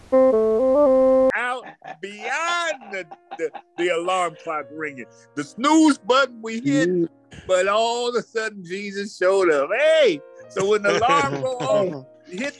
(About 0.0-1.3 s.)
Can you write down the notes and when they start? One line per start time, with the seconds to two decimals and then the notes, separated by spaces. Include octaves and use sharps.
0.12 C4
0.33 A3
0.59 C4
0.75 D4
0.86 C4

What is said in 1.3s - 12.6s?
out beyond the, the, the alarm clock ringing. The snooze button we hit, but all of a sudden Jesus showed up. Hey, so when the alarm go off, you hit